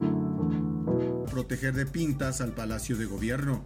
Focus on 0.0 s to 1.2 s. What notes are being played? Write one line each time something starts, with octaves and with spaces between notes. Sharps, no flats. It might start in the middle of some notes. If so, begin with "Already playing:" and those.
Already playing: F#2 D3 A3 E4
E2 D3 A3
B2 F#3 B3 E4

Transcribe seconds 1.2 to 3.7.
proteger de pintas al Palacio de Gobierno.